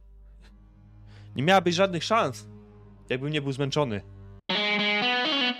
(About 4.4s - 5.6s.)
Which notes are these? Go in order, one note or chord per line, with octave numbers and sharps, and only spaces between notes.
F#3
G#3
G#3
B3
D#4
C#4
B3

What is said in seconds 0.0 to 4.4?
Nie miałabyś żadnych szans, jakbym nie był zmęczony.